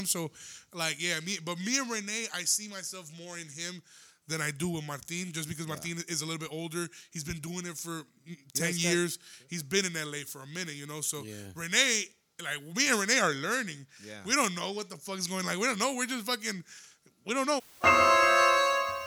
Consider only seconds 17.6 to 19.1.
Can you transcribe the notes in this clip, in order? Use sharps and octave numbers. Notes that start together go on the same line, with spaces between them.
F4 C5 C#5 E5 D#6 C7 E7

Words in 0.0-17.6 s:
So, like, yeah, me. But me and Renee, I see myself more in him than I do with Martin, just because Martin is a little bit older. He's been doing it for mm, ten Yes, that- years. He's been in LA for a minute, you know. So Yeah. Renee, like me and Renee are learning. Yeah. We don't know what the fuck is going. Like we don't know. We're just fucking. We don't know.